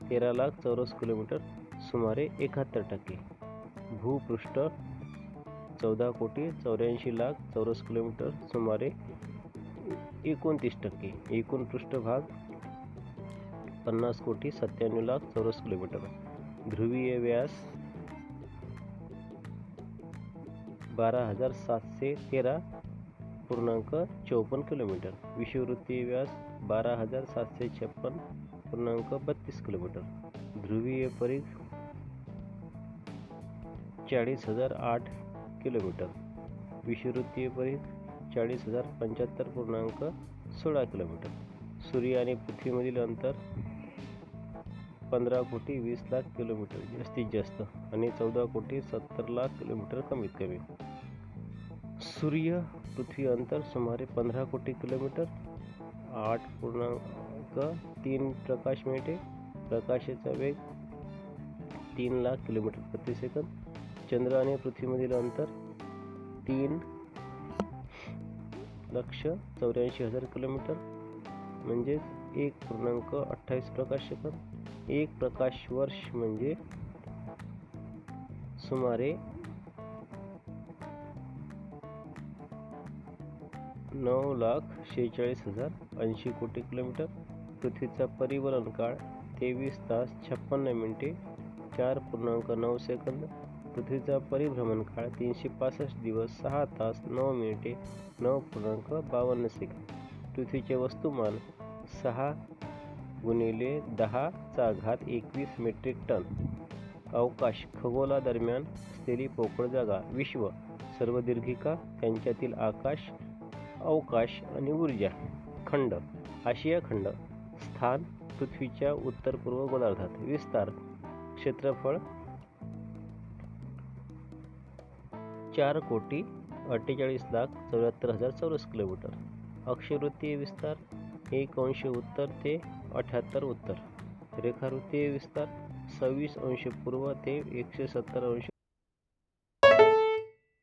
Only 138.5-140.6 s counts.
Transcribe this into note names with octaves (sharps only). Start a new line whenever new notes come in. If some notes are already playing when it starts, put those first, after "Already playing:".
C#5
E5
A4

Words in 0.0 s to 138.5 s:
तेरा लाख चौरस किलोमीटर सुमारे एकाहत्तर टक्के. भूपृष्ठ चौदा कोटी चौऱ्याऐंशी लाख चौरस किलोमीटर सुमारे एकोणतीस टक्के. एकूण पृष्ठभाग पन्नास कोटी सत्त्याण्णव लाख चौरस किलोमीटर. ध्रुवीय व्यास बारा हजार सातशे तेरा पूर्णांक चौपन्न किलोमीटर. विषुववृत्तीय व्यास बारा हजार सातशे छप्पन पूर्णांक बत्तीस किलोमीटर. ध्रुवीय परीघ चाळीस हजार आठ किलोमीटर. विषुववृत्तीय परीघ चाळीस हजार पंच्याहत्तर पूर्णांक सोळा किलोमीटर. सूर्य आणि पृथ्वीमधील अंतर पंधरा कोटी वीस लाख किलोमीटर जास्तीत जास्त आणि चौदा कोटी सत्तर लाख किलोमीटर कमीत कमी. सूर्य पृथ्वी अंतर सुमारे पंधरा कोटी किलोमीटर. आठ पूर्णांक तीन प्रकाश मिनिटे. प्रकाशाचा वेग तीन लाख किलोमीटर प्रति सेकंद. चंद्र आणि पृथ्वीमधील अंतर तीन लक्ष चौऱ्याऐंशी हजार किलोमीटर. म्हणजेच एक पूर्णांक अठ्ठावीस प्रकाश सेकंद. एक प्रकाश वर्ष म्हणजे सुमारे नऊ लाख शेहेचाळीस हजार ऐंशी कोटी किलोमीटर. पृथ्वीचा परिवहन काळ तेवीस तास छप्पन्न मिनिटे चार पूर्णांक नऊ सेकंद. पृथ्वीचा परिभ्रमण काळ तीनशे पासष्ट दिवस सहा तास नऊ मिनिटे नऊ पूर्णांक बावन्न सेकंद. पृथ्वीचे वस्तुमान सहा गुणिले दहाचा घात एकवीस मेट्रिक टन. अवकाश खगोलादरम्यान असलेली पोकळ जागा विश्व सर्व दीर्घिका त्यांच्यातील आकाश अवकाश आणि ऊर्जा खंड आशिया खंड स्थान पृथ्वीच्या उत्तर पूर्व गोलार्धात विस्तार क्षेत्रफळ चार कोटी अठ्ठेचाळीस लाख चौऱ्याहत्तर हजार चौरस किलोमीटर. अक्षवृत्तीय विस्तार एक अंश उत्तर ते अठ्याहत्तर उत्तर. रेखावृत्तीय विस्तार सव्वीस अंश पूर्व ते एकशे सत्तर अंश